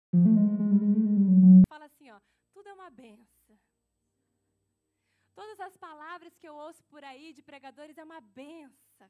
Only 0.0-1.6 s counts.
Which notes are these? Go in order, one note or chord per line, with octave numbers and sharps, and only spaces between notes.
F3
A3
G#3
G#3
G3
G#3
A3
G#3
G3
F#3
F#3